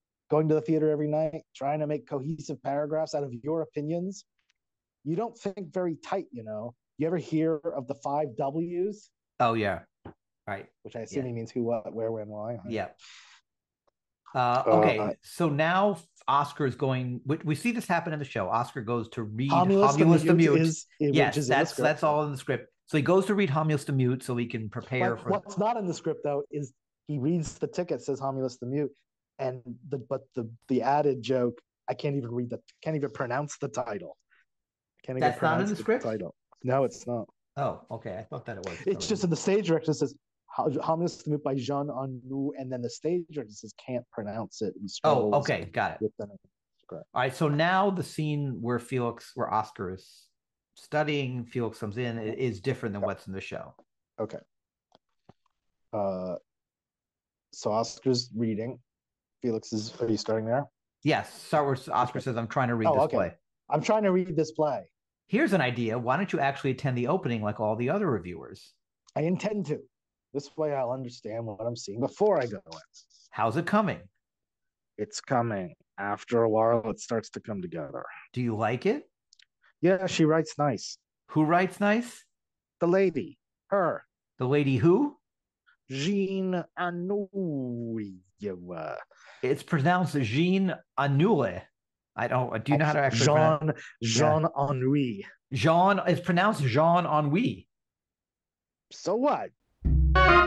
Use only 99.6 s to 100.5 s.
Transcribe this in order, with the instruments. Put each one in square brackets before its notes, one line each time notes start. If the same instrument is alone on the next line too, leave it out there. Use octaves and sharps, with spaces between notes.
[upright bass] C2 D#3
[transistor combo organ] F#4 C#5
[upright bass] C#2 A3 [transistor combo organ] F4 D#5